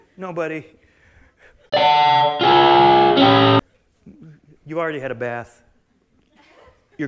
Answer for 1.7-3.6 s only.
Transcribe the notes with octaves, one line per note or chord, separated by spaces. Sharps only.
D5 F#5
F4 G#4
C#4 G4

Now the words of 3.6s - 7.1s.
You've already had a bath. You're